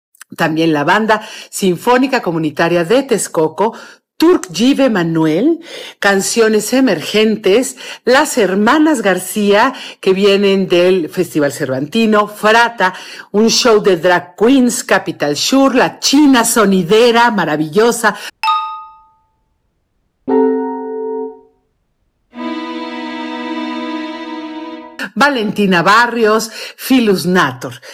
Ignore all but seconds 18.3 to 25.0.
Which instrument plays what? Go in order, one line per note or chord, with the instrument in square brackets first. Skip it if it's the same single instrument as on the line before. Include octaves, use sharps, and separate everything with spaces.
[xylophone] A5 D#6
[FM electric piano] C4 G4 A4 F#5 A#5
[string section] B3 D#4 E4